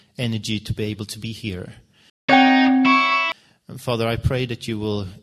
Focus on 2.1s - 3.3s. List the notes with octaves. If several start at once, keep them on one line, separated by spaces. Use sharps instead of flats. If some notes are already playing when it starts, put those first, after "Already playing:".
C4 D#4 C#5 F#5 G5
E4 C#6